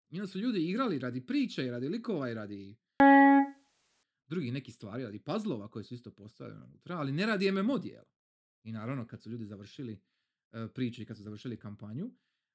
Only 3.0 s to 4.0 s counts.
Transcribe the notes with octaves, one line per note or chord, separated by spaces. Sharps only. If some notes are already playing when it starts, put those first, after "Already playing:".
Already playing: C#4